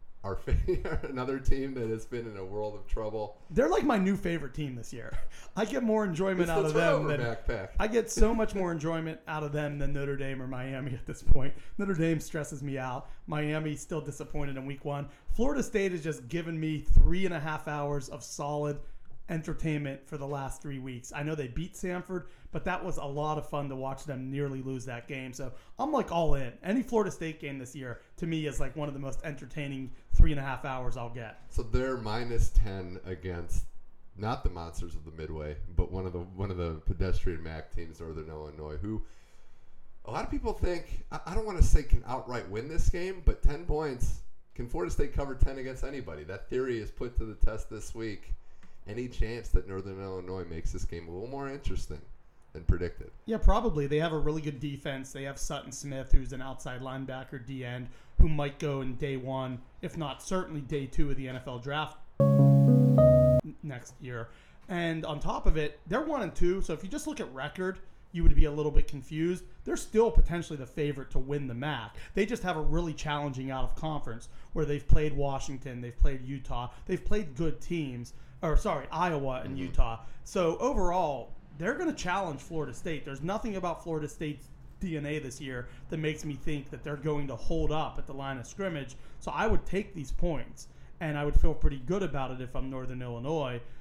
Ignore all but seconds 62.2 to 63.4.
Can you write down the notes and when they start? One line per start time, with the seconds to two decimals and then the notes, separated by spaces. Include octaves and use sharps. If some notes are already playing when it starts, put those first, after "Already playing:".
Already playing: C#3 G#3 C#5
62.39 C#3
62.68 B3
62.98 D#2 D#5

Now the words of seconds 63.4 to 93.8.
next year. And on top of it, they're one and two. So if you just look at record, you would be a little bit confused. They're still potentially the favorite to win the MAC. They just have a really challenging out of conference where they've played Washington, they've played Utah, they've played good teams, or sorry, Iowa and mm-hmm. Utah. So overall, they're going to challenge Florida State. There's nothing about Florida State's DNA this year that makes me think that they're going to hold up at the line of scrimmage. So I would take these points, and I would feel pretty good about it if I'm Northern Illinois.